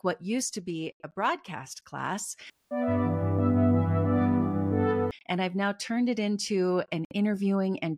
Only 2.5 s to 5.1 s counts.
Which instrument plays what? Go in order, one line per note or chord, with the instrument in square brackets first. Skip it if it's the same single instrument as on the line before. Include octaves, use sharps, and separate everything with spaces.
[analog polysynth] B3 D5
E5
G2
D5
E3
G2
B3 E5
G2 E5
E3 E5
G2
E5
B3 D5
G2
E3
G2
B3 A4